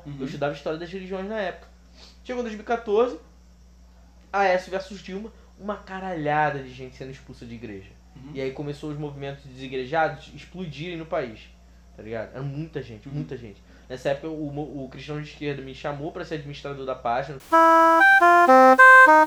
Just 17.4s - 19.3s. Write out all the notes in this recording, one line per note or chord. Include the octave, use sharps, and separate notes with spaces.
E4
G5
F4
C4
C5
D#4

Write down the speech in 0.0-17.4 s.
Uhum. Eu estudava história das religiões na época. Chegou 2014, AS versus Dilma, uma caralhada de gente sendo expulsa de igreja. Uhum. E aí começou os movimentos desigrejados explodirem no país. Tá ligado? Era muita gente, Uhum. muita gente. Nessa época o, o cristão de esquerda me chamou para ser administrador da página no